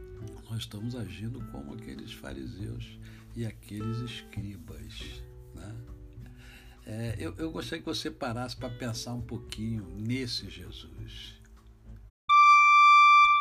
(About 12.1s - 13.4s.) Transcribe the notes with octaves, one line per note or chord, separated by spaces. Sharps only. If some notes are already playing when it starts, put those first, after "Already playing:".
D6